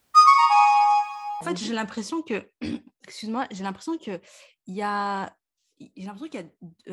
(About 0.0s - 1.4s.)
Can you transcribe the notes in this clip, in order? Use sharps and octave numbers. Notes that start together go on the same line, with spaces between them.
D#6
C#6
A#5
G#5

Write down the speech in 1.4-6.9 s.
fait, j'ai l'impression que, excuse-moi, j'ai l'impression qu'il y a j'ai l'impression qu'il y a